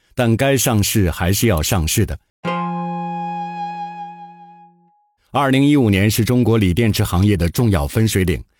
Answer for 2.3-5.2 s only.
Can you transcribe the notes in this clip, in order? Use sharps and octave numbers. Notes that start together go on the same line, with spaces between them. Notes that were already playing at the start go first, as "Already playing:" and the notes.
F3 C5 G#5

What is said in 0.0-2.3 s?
但该上市还是要上市的。